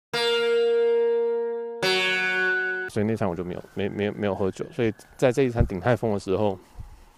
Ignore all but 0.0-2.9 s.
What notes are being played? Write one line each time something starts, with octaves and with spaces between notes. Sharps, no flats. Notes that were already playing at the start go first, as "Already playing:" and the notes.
A#3
F#3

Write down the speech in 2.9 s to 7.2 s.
所以那场我就没有没没没有喝酒。所以在这一场鼎泰丰的时候，